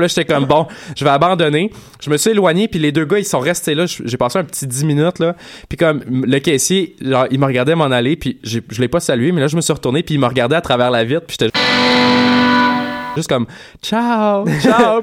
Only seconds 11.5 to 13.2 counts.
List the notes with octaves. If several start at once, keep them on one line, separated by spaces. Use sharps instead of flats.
B3 D4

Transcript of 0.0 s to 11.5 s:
Là, j'étais comme bon, je vais abandonner. Je me suis éloigné, puis les deux gars, ils sont restés là. J'ai passé un petit 10 minutes là. Puis comme le caissier, il me regardait m'en aller, puis je l'ai pas salué, mais là, je me suis retourné, puis il me regardait à travers la vitre, puis j'étais